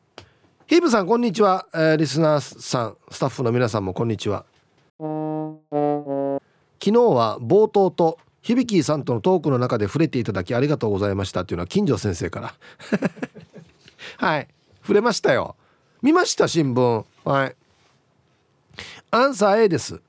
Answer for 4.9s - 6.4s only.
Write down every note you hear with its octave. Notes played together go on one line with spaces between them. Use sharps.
D#3
D3
C#3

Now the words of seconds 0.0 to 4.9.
ヒープさんこんにちは、えー、リスナーさんスタッフの皆さんもこんにちは。